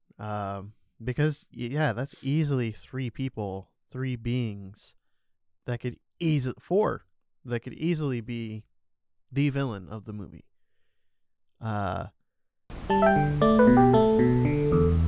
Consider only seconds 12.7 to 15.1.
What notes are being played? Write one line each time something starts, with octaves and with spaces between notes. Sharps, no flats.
G3 A5
E5
G5
D3
A3 D5
B4
B2
G4
A3 A4
B2
D3
E2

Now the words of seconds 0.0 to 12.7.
um because yeah that's easily three people three beings that could easily four that could easily be the villain of the movie uh